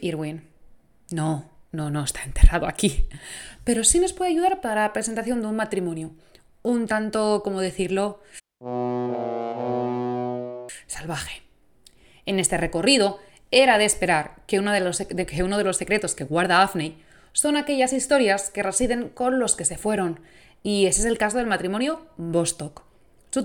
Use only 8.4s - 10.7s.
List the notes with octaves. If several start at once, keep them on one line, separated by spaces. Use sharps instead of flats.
B2
A#2
B2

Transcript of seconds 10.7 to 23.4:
salvaje. En este recorrido era de esperar que uno de los, secretos que guarda Afney son aquellas historias que residen con los que se fueron, y ese es el caso del matrimonio Bostock. Su